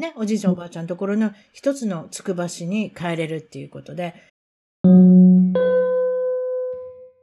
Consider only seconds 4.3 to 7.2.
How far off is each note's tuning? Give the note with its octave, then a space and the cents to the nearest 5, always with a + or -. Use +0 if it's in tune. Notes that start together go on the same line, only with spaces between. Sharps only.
F#3 -20
B4 +45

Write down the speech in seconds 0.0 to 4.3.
ね、おじいちゃん、おばあちゃんのところの一つのつくば市に帰れるっていうことで、